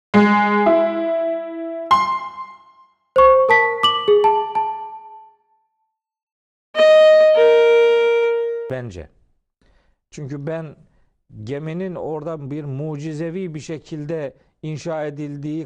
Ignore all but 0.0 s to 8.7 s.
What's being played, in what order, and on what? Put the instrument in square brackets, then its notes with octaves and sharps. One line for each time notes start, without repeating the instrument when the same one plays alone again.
[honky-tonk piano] G#3
E4
C6
[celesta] C5 C#6
A#4 A5 B6
D6 F#7
G#4
A5
A5
[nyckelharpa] D#5
A#4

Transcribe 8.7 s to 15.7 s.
bence. Çünkü ben geminin orada bir mucizevi bir şekilde inşa edildiği